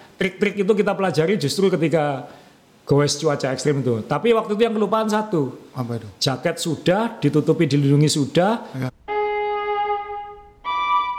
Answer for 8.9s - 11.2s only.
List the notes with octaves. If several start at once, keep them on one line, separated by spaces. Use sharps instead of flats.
G#4
B5 D6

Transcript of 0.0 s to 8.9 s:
trik-trik itu kita pelajari justru ketika goes cuaca ekstrim itu. Tapi waktu itu yang kelupaan satu, Apa itu? jaket sudah, ditutupi dilindungi sudah, Ya.